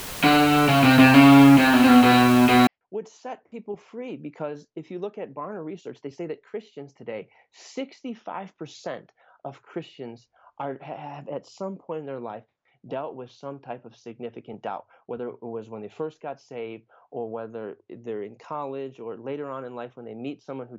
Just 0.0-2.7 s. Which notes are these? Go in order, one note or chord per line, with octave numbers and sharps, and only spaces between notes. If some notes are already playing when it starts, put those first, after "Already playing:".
D3
C#3
C3
C3
C#3
C3
B2
C3
B2
B2
B2